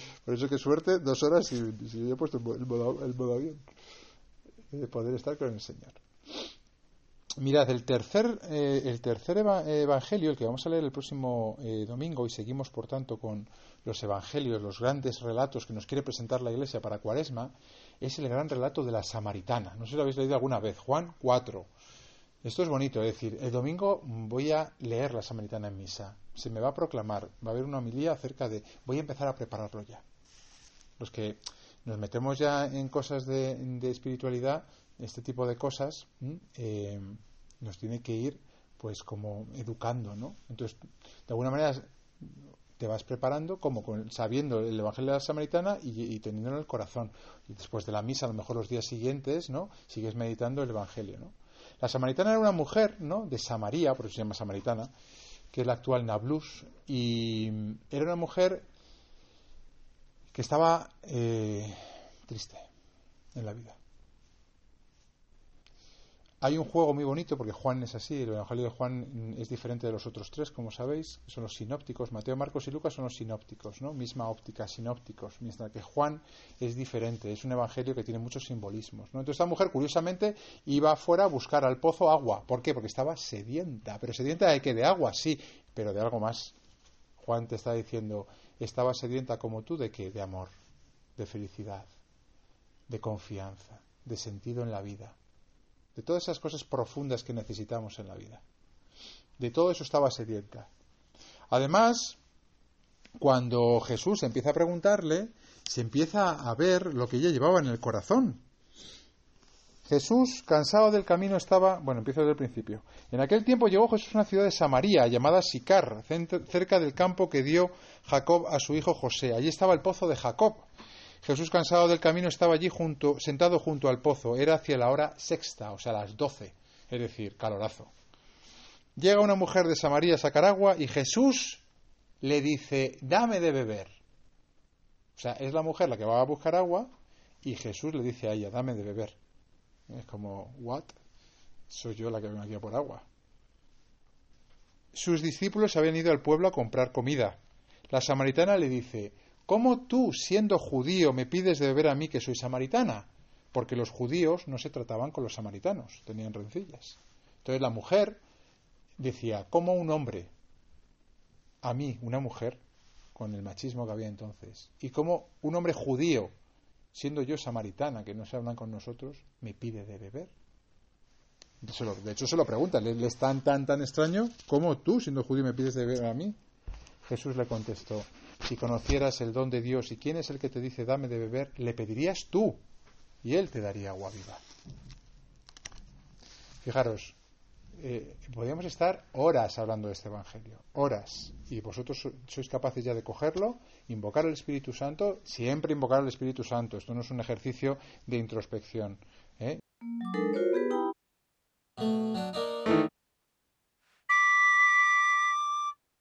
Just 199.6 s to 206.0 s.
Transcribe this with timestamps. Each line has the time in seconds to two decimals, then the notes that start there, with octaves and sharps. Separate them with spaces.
199.81 A#3
200.01 F#3 D6
200.14 G#3 D4 D#4 A4 A#4
200.33 F4 F#4 A#4 C5 C#5
200.53 B3 G4 G#4 B4
200.70 D#4 E4 G4 G5 A#5 B5
201.78 B2 A3
202.15 F#3 D4
202.33 A#3 D4 D#4
202.66 D#3 E3 A3
204.09 D6 B6